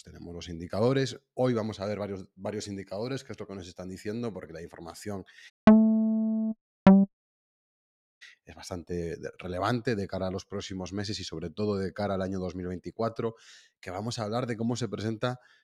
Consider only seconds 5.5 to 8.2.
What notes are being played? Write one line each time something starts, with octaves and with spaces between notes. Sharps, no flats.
A3
G3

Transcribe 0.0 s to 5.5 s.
Tenemos los indicadores. Hoy vamos a ver varios, varios indicadores, que es lo que nos están diciendo, porque la información